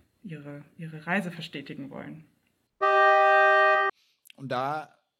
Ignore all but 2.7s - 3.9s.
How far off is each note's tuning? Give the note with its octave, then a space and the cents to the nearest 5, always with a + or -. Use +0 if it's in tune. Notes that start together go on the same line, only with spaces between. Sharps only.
G4 +0 D#5 +0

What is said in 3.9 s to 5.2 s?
Und da